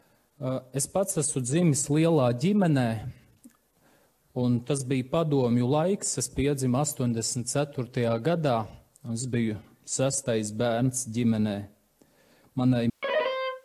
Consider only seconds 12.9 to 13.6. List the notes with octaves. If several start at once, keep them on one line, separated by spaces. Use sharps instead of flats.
C#5
B4
D#5
B4
C5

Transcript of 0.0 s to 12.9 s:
Es pats esmu dzimis lielā ģimenē, un tas bija padomju laiks. Es piedzimu 84. gadā, un es biju sastais bērns ģimenē. Manai